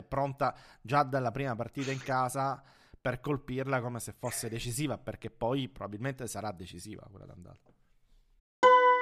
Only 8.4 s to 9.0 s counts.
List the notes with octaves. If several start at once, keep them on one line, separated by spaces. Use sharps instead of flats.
B4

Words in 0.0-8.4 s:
e pronta già dalla prima partita in casa per colpirla come se fosse decisiva, perché poi probabilmente sarà decisiva quella d'andata.